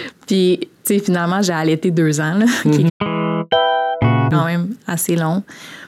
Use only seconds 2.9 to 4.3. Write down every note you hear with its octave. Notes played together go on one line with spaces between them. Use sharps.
E3 G#3
B4 E5 G5
A#2 C#3 F#4